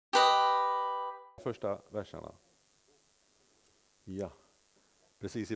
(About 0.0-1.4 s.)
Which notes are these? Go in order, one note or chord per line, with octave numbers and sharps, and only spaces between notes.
G4 B4 D#5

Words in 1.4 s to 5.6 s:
första verserna. Ja, precis i